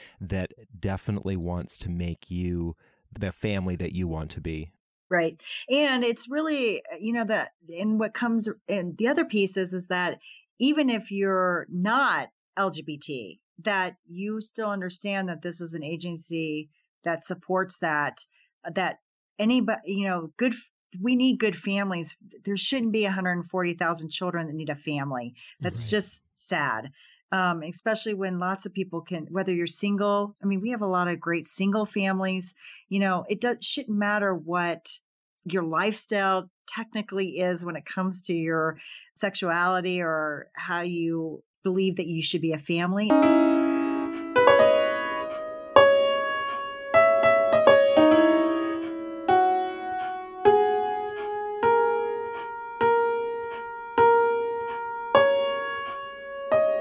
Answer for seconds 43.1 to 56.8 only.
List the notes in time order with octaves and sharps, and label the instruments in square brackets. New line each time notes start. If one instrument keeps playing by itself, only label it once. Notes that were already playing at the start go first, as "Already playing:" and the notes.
Already playing: [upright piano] C#4 D#4
E4
B4
C#5
D#5
C#5
E5
E5
D#5
C#5
D#4
E4
F#4
G#4
A#4
A#4
A#4
C#5
D#5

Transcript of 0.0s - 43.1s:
that definitely wants to make you the family that you want to be. Right. And it's really, uh, you know, that, and what comes, and the other piece is, is that even if you're not LGBT, that you still understand that this is an agency that supports that, uh, that anybody, you know, good, we need good families. There shouldn't be 140,000 children that need a family. That's right. just sad. Um, especially when lots of people can, whether you're single, I mean, we have a lot of great single families. You know, it does, shouldn't matter what your lifestyle technically is when it comes to your sexuality or how you believe that you should be a family.